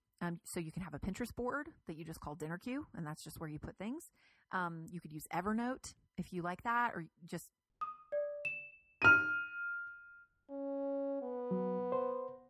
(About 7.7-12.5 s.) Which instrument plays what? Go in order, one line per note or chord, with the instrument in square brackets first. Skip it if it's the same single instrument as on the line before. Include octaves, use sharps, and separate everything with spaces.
[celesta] D#6
D5
E7
[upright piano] F6 D#7
[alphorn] C#4
B3
[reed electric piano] F#3
C5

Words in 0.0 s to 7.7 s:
um, so you can have a Pinterest board that you just call Dinner Queue, and that's just where you put things. Um, you could use Evernote if you like that or just